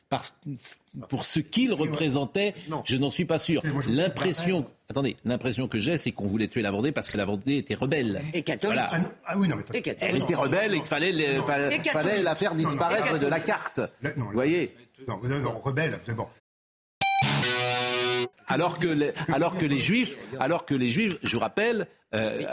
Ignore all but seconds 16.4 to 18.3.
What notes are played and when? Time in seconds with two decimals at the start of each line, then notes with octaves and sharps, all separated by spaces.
17.02 G5
17.22 C#2 D3
17.43 F#4 B4